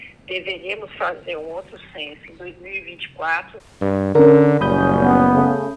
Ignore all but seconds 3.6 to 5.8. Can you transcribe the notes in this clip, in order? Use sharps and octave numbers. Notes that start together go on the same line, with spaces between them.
G2
D3 C#4 A#4
F#1 A#2 G3 C#4 B5 D#6 G6
B3
C#3 A3